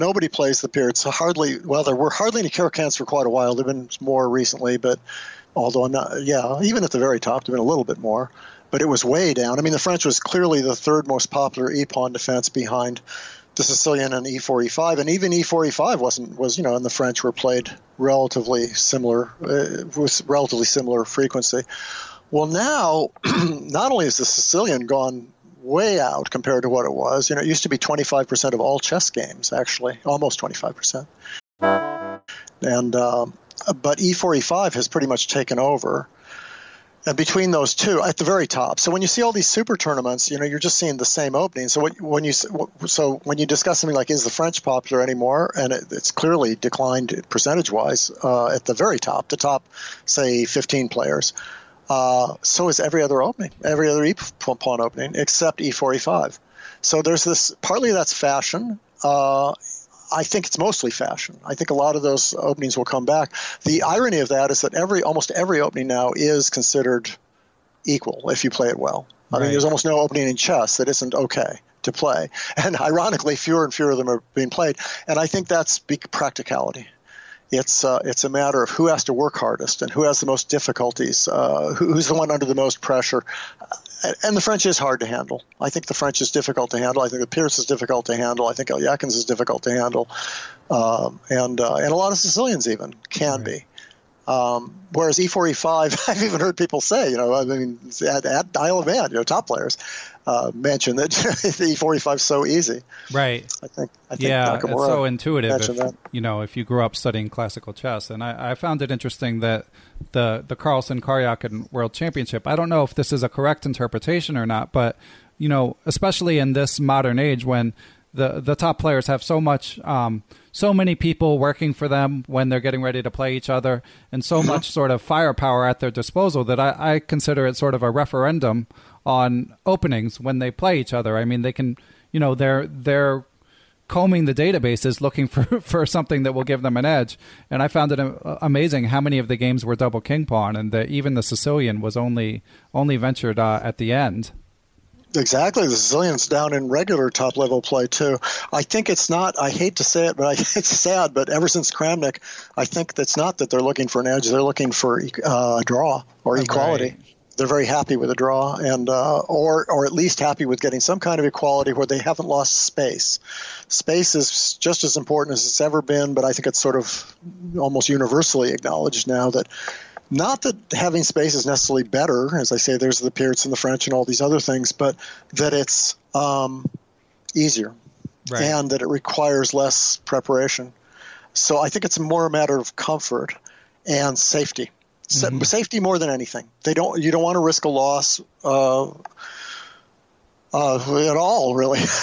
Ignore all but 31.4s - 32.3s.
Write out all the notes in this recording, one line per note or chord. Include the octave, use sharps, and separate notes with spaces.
G2 E4
D3
G2